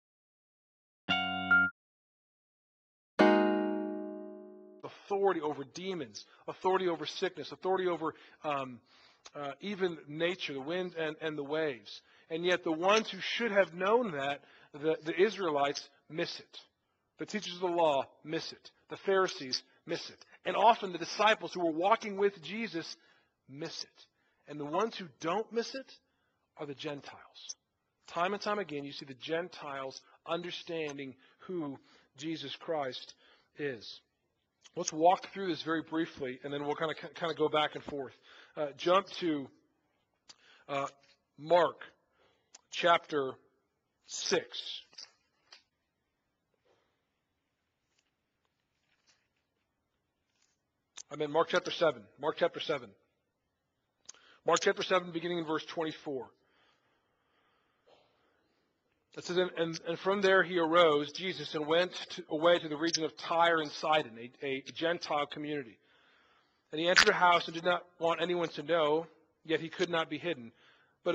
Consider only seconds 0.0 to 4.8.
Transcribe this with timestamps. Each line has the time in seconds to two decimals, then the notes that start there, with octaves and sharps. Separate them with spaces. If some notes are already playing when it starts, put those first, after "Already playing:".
1.09 F#2 F5 F#5
1.51 F6
3.19 G#3 A#3 D#4 F#4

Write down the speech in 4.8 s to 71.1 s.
authority over demons, authority over sickness, authority over um, uh, even nature, the wind and, and the waves. And yet, the ones who should have known that, the, the Israelites, miss it. The teachers of the law miss it. The Pharisees miss it. And often the disciples who were walking with Jesus miss it. And the ones who don't miss it, are the Gentiles. Time and time again, you see the Gentiles understanding who Jesus Christ is. Let's walk through this very briefly, and then we'll kind of kind of go back and forth. Uh, jump to uh, Mark chapter six. I'm in Mark chapter seven. Mark chapter seven. Mark chapter 7, beginning in verse 24. It says, and, and, from there he arose, Jesus, and went to, away to the region of Tyre and Sidon, a, a Gentile community. And he entered a house and did not want anyone to know, yet he could not be hidden. But